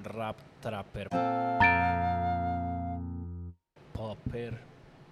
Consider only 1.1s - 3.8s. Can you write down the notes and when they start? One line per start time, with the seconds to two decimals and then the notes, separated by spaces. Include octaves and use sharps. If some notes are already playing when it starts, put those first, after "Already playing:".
1.11 A#2 C4 A4 F5
1.60 F2 A#5 A6 D7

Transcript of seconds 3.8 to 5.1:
popper